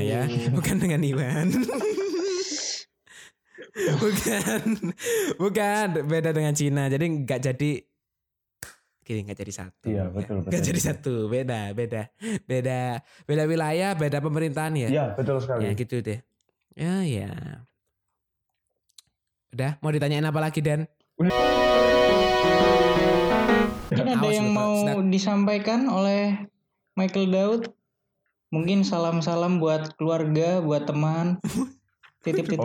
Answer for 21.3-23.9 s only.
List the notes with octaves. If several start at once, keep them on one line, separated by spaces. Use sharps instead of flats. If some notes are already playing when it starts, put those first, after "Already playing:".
Already playing: F#4 B4 D#5
C4 D4
B3 C#4
A#3 C4
B3 C#4
F#3 G#3
E3 F#3
F3 G3
F3
E3 F#3
F3
A3 B3
G#3 A#3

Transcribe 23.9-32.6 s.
Mungkin ada Awas yang mau sedap. disampaikan oleh Michael Daud. Mungkin salam-salam buat keluarga, buat teman. Titip-titip